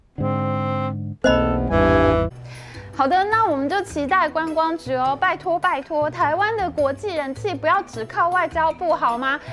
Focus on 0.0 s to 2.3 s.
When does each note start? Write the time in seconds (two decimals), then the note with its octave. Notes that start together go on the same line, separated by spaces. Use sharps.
0.18 G#2 D3 C4
1.24 B1 E2 A#3 C4 A4 C5 D#5 B5
1.70 G#1 E2 G2 E3 G3 G#5